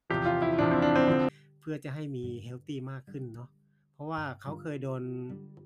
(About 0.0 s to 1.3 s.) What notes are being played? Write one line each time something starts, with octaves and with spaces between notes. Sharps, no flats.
E2 C3 F3 G4
F4
E4
E2 C3 F3 D4
C4
D4
C4
D3 F3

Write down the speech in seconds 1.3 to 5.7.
เพื่อจะให้มีเฮลตี้มากขึ้นเนาะเพราะว่าเขาเคยโดน